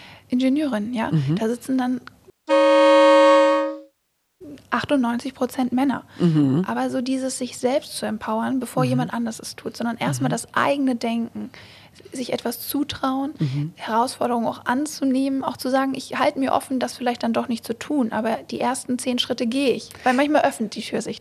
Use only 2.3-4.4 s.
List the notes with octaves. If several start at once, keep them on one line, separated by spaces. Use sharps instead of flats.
D#4 C#5